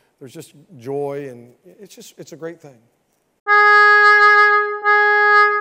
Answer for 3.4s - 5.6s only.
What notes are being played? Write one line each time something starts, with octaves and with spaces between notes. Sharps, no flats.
G#4
G#4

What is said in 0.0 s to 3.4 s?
there's just joy and it's just, it's a great thing.